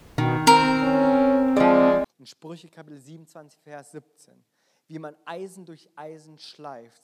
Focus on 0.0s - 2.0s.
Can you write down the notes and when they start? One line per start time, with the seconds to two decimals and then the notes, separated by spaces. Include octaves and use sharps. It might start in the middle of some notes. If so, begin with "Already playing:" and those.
0.18 B2 D#3
0.47 C4 A#4
0.82 C#4
1.57 F3 G#3 D5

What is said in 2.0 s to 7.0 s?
In Sprüche Kapitel 27, Vers 17. Wie man Eisen durch Eisen schleift,